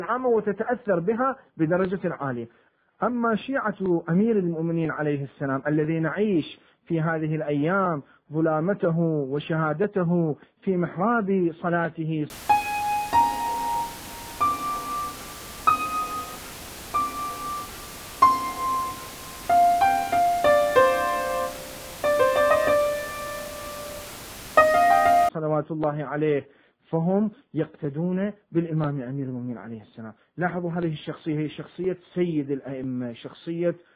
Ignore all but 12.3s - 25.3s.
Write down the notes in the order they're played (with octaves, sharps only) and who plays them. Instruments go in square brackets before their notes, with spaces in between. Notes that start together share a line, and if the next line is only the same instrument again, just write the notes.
[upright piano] G#5
A#5
D6
D#6
D6
C6
F5
G5
F5
D5
C5
D5
C5
D5
D#5
D5
D#5
F5
G5
F5